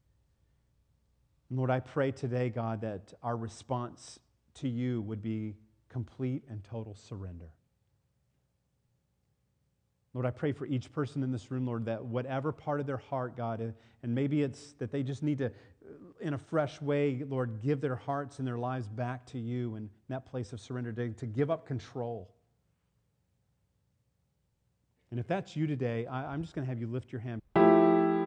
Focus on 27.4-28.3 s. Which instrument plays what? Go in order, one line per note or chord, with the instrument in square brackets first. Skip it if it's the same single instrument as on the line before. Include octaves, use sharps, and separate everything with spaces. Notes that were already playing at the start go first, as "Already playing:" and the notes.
[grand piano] F3 A3 E4 G4